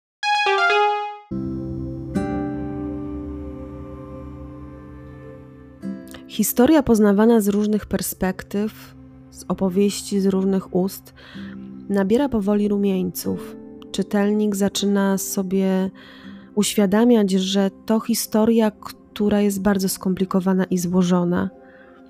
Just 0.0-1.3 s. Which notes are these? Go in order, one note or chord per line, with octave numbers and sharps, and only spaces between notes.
G#5
G#5
G4
F5
G#4